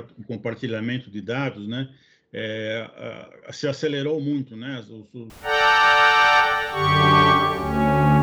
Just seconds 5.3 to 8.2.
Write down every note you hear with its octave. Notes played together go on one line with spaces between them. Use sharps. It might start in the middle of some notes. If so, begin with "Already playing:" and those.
A4 D5 F#5 G5 A#5
F#2 D3 G4 C#6
D2 C#4